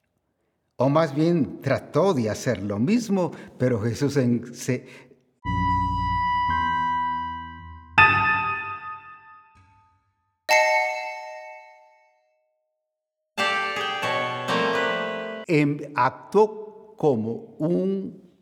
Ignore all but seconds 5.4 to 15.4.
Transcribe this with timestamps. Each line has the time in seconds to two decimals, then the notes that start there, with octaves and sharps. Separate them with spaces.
5.45 A#1 F#2 B5
6.49 E2 C6 G6
7.98 A5 D#6 A6 D#7 E7
10.49 D#5 F#5 A5 C7 C#7
13.38 G4 A4 D5 F5 A5
13.76 G#4 G5
14.02 B2 C#5 A5
14.48 F3 G3 A3 A#3 C4
14.73 G4 B4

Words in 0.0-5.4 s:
O más bien trató de hacer lo mismo, pero Jesús se,